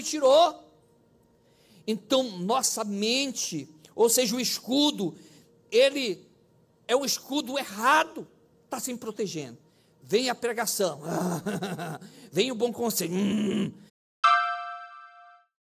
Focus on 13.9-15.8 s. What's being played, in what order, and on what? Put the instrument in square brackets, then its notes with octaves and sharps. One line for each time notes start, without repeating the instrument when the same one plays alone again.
[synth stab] F5 D6 E6 G6